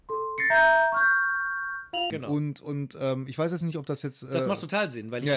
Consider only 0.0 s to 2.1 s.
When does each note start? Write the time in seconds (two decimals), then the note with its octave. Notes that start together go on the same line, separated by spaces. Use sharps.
0.09 A4 C6
0.38 A6 A#6 C7 C#7
0.50 E5 A#5 G6
0.92 C#6 F6 G6
1.93 F4 F5 F7 F#7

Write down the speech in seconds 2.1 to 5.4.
Genau. Und, und ähm, ich weiß jetzt nicht, ob das jetzt. Äh, Das macht total Sinn, weil ich ja.